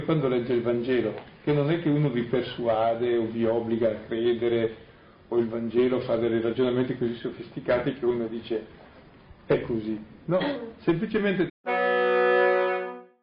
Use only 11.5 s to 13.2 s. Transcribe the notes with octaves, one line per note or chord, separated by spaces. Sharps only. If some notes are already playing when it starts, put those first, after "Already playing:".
F#3 B3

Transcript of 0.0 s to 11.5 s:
quando legge il Vangelo, che non è che uno vi persuade o vi obbliga a credere o il Vangelo fa dei ragionamenti così sofisticati che uno dice è così. No, semplicemente